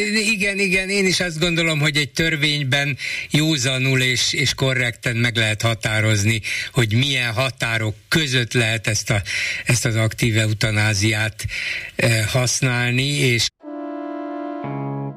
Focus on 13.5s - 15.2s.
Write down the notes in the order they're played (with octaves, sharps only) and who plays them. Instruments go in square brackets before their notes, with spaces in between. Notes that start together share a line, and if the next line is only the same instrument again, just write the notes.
[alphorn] D4 [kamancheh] E4 F4
[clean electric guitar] C#2 [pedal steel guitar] C#3